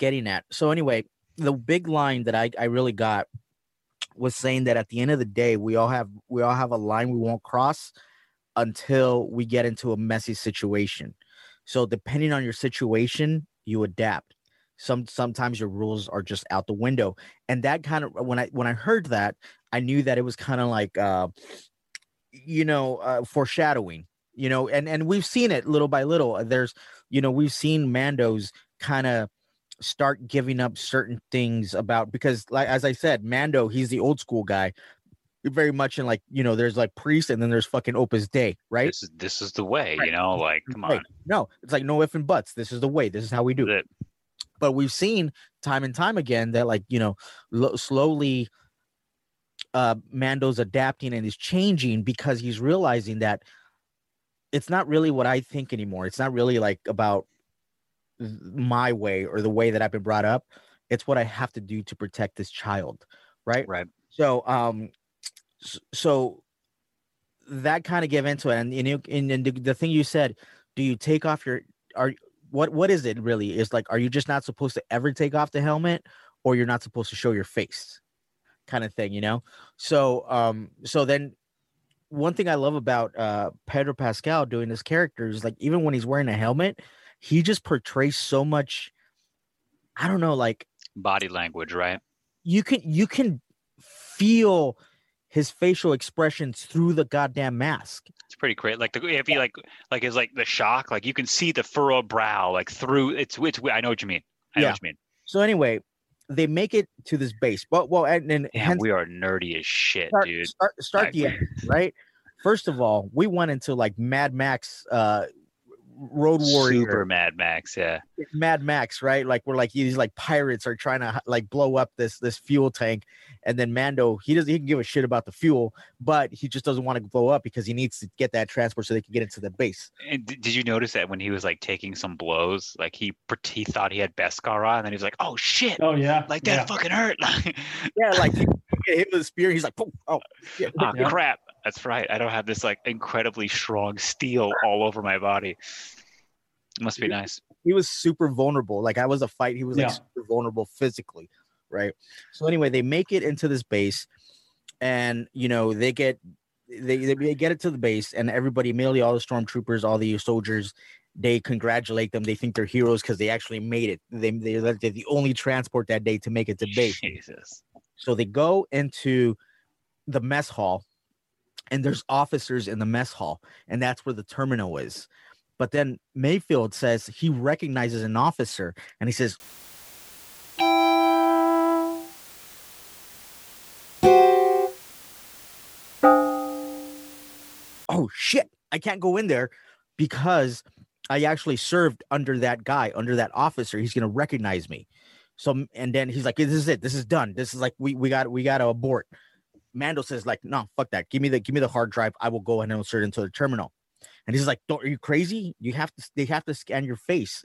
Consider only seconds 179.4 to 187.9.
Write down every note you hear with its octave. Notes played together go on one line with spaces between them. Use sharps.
E4 G5
F#4 G4 C5
D4 C5 E5 G5 G#5 D#6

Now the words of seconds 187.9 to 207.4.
"Oh shit, I can't go in there because I actually served under that guy, under that officer. He's gonna recognize me." So and then he's like, "This is it. This is done. This is like we we got we got to abort." Mando says, "Like, no, fuck that. Give me the give me the hard drive. I will go ahead and insert into the terminal." And he's like, "Don't are you crazy? You have to. They have to scan your face.